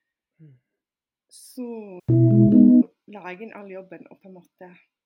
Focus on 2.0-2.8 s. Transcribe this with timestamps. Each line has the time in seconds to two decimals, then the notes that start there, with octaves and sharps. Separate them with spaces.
2.09 B2 E4
2.31 G#3
2.52 B3 D#4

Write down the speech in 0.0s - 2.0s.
mm. så